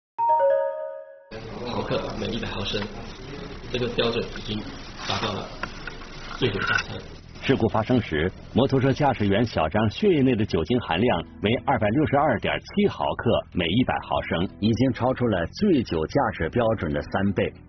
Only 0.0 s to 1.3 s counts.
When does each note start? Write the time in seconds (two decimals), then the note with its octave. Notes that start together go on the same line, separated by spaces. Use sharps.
0.19 A#5
0.29 D#5
0.40 C#5
0.50 D#5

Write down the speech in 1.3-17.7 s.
毫克每一百毫升。这个标准已经达到了最酒驾车。事故发生时，摩托车驾驶员小张血液内的酒精含量为二百六十二点七毫克每一百毫升，已经超出了醉酒驾驶标准的三倍。